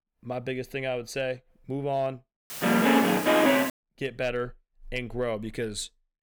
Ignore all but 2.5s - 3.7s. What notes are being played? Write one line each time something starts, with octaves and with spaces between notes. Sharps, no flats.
C2 F3 G3 A#3
A#3 C4 C#4 G#4 A4
A#2 D#3 F#3 G#4
B2 C4 D#4 F4 G#4 D#5
C#2 C4 C#5 E5